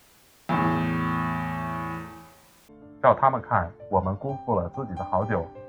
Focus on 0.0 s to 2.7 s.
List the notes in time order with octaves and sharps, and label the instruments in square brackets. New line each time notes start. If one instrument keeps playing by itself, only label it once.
[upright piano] E2 A2